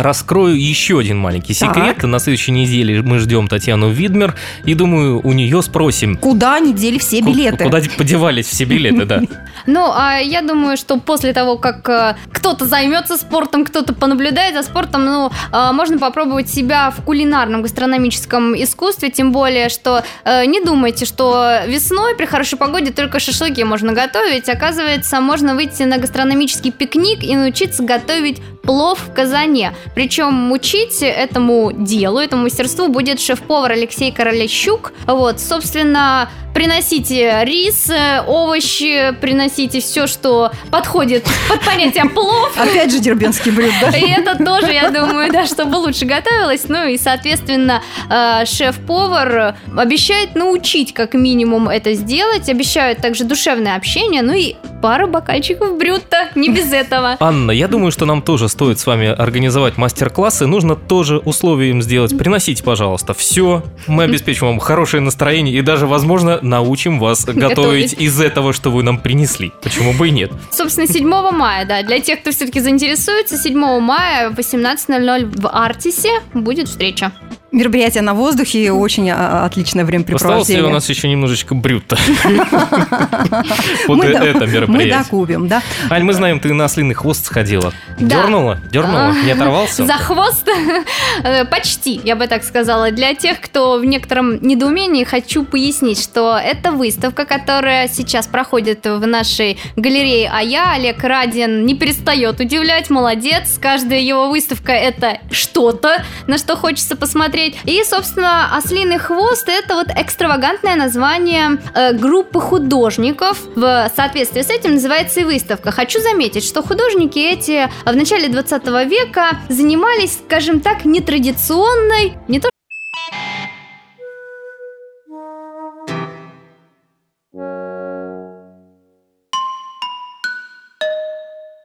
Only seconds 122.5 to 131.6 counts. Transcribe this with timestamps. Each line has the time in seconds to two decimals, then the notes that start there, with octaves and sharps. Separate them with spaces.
122.71 E7
122.94 E5 B5
123.12 C#3 G3 C7
123.99 B4
125.07 D#4
125.87 F#2 C3 E3
127.35 F#2 C#4
129.33 C6
129.82 B5
130.24 F#6
130.81 D#5